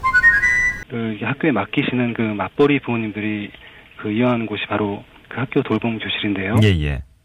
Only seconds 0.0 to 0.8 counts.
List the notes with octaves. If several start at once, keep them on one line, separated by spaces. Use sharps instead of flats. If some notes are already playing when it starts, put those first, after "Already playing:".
C6
F#6
A#6
G#6
B6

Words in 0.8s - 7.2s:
학교에 맡기시는 그 맞벌이 부모님들이 그 이용하는 곳이 바로 그 학교 돌봄 교실인데요. 예, 예.